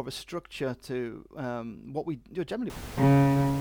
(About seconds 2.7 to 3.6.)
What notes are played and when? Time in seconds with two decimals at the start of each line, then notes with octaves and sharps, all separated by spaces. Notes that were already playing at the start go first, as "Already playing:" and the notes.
2.98 C#3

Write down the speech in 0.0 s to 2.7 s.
of a structure to um, what we you know, generally